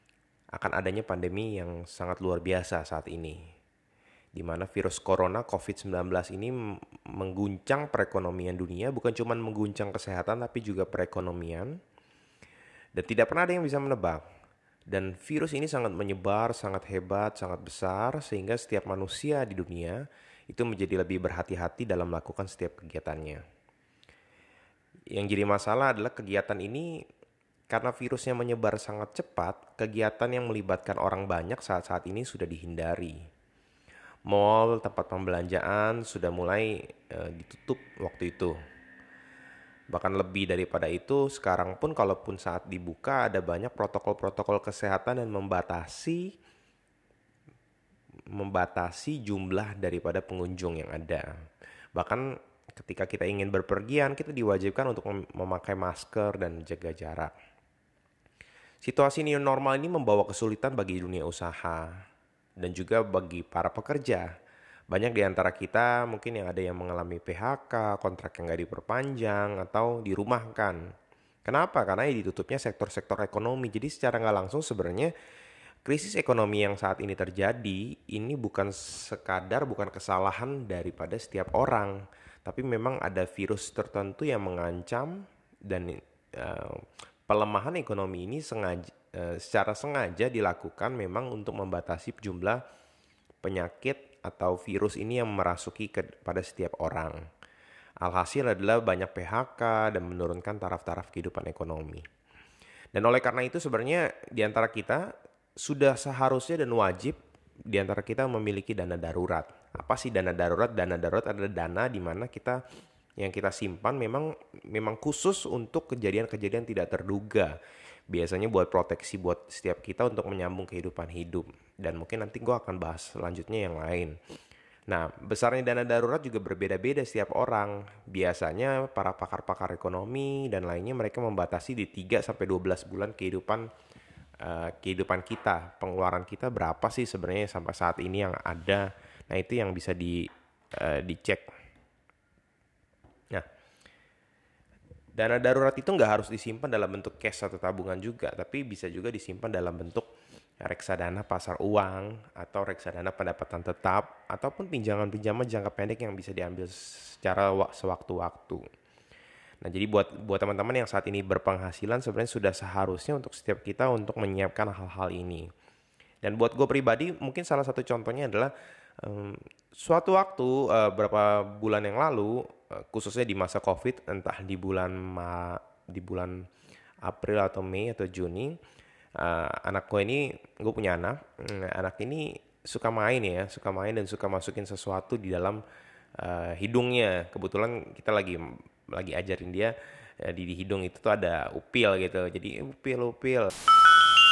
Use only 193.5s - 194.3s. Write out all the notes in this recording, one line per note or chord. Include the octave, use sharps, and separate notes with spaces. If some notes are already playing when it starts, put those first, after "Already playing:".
E6
F#6
G7
F7